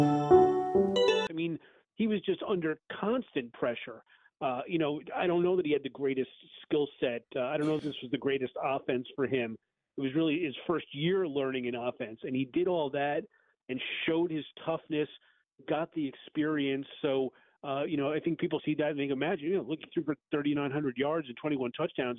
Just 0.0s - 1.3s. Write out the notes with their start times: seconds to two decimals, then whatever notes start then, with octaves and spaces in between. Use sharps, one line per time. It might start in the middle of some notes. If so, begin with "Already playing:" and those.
Already playing: D3 A4
0.31 F#4
0.75 G3
0.96 B4
1.08 A4